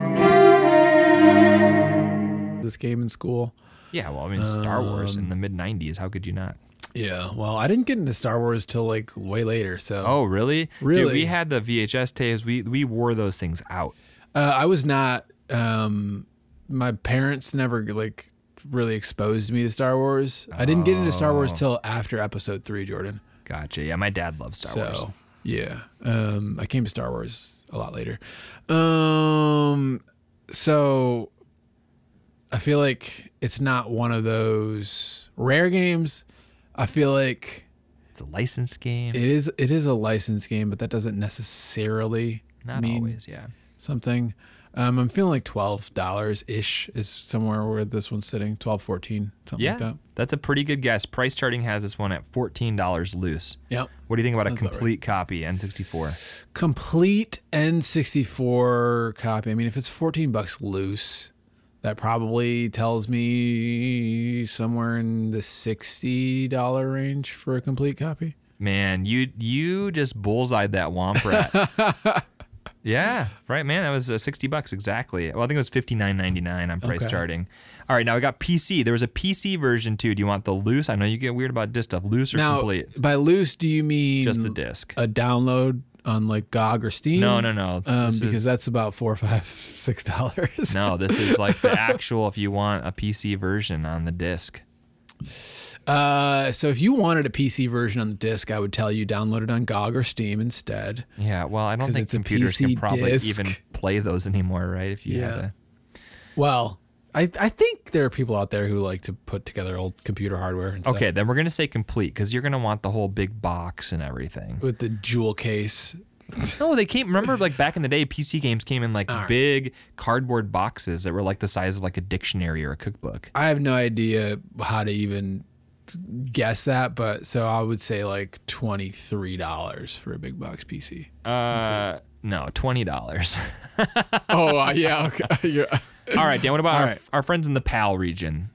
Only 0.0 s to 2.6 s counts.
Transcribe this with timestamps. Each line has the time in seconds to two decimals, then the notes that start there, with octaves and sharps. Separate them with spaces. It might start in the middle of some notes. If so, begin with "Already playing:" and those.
Already playing: C#3 E3 G3
0.17 F4 G4
0.63 D#4 F4
1.10 G#2 D#3 G#3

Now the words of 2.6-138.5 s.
this game in school. Yeah, well, I mean, Star Wars Um, in the mid '90s. How could you not? Yeah, well, I didn't get into Star Wars till like way later. So, Oh, really? Dude, Really? we had the VHS tapes. We we wore those things out. uh, I was not. Um, my parents never like really exposed me to Star Wars. I didn't get into Star Wars till after Episode Three, Jordan. Gotcha. Yeah, my dad loves Star so Wars. yeah, um, I came to Star Wars a lot later. Um, so I feel like it's not one of those rare games. I feel like It's a licensed game. it is. It is a licensed game, but that doesn't necessarily not mean always. Yeah. something. Um, I'm feeling like twelve dollars ish is somewhere where this one's sitting. 12 14 something Yeah, like that. that's a pretty good guess. PriceCharting has this one at fourteen dollars loose. Yep. What do you think about Sounds a about right. complete copy N64? complete N64 copy. I mean, if it's 14 bucks loose, that probably tells me somewhere in the $60 range for a complete copy. Man, you you just bullseyed that womp rat. Yeah, right, man. That was uh, sixty bucks exactly. Well, I think it was fifty nine ninety nine on price Okay. charting. All right, now we got PC. There was a PC version too. Do you want the loose? I know you get weird about disc stuff. Loose or Now, complete? by loose, do you mean Just the disc. a download on like GOG or Steam? No, no, no. Um, because is- that's about four, five, six dollars. No, this is like the actual. If you want a PC version on the disc. Uh, so if you wanted a PC version on the disc, I would tell you download it on GOG or Steam instead. Yeah, well, I don't think it's a computers can probably disc. even play those anymore, right? If you had a Well, I I think there are people out there who like to put together old computer hardware and stuff Okay, then we're gonna say complete because you're gonna want the whole big box and everything. with the jewel case. No, they came. Remember, like back in the day, PC games came in like right. big cardboard boxes that were like the size of like a dictionary or a cookbook. I have no idea how to even guess that, but so I would say like twenty three dollars for a big box PC. Uh, no, twenty dollars. oh uh, yeah, okay. yeah. All right, Dan. What about our, right. our friends in the PAL region?